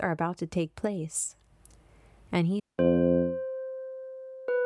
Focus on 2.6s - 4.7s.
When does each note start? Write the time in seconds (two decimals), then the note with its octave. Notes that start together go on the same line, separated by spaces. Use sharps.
2.79 F2 C5
4.48 B4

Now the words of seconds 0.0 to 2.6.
are about to take place? And he